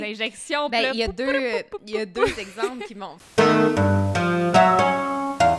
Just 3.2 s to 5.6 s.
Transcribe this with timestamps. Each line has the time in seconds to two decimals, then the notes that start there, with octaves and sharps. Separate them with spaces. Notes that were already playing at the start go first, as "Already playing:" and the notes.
3.38 D#3 A3 B3
3.77 G2
4.15 F3
4.54 F#3 C#5 E5
4.79 C#4
5.40 E2 F5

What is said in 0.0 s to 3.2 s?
injections. Ben, là, il y a deux, euh, il y a deux exemples qui m'ont.